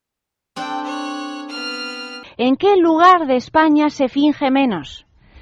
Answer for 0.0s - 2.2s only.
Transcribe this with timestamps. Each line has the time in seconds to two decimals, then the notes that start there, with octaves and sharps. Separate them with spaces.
0.56 C4 D4 A4 G5
0.85 C#5 F#6
1.49 B3 F6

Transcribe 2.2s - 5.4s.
¿En qué lugar de España se finge menos?